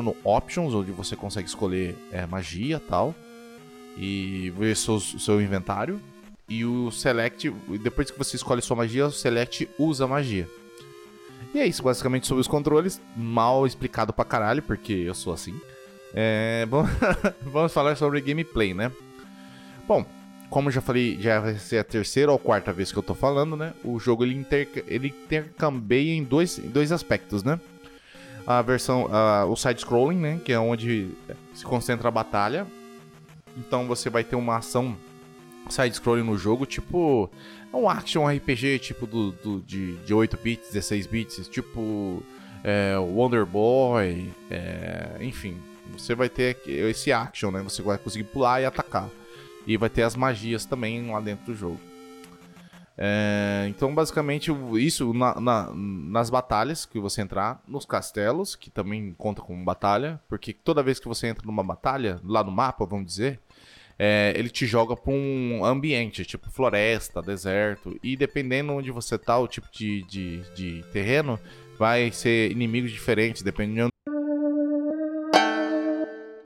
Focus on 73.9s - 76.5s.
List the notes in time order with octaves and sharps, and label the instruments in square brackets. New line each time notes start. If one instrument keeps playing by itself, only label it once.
[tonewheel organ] D4
D#4
[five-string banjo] A3 F#5 G5